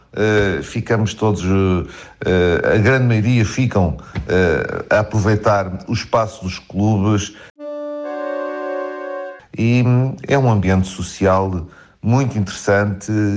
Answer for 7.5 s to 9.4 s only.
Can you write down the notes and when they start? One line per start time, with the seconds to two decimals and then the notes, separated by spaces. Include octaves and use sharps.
7.58 D4
8.04 F#4 C5 C#5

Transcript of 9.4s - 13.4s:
e hum, é um ambiente social muito interessante,